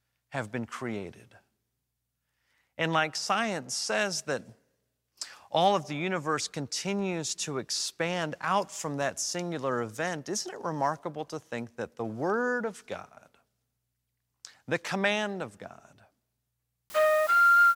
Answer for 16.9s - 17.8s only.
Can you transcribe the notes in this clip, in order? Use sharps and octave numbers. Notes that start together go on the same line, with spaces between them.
D#5
F6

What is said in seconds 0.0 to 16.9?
have been created. And like science says that all of the universe continues to expand out from that singular event, isn't it remarkable to think that the Word of God, the command of God,